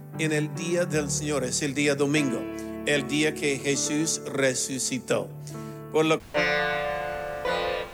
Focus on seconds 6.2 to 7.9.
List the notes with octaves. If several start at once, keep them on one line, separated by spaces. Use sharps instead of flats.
D3 F3
F2 F3 B4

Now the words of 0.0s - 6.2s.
en el día del Señor. Es el día domingo, el día que Jesús resucitó. Por lo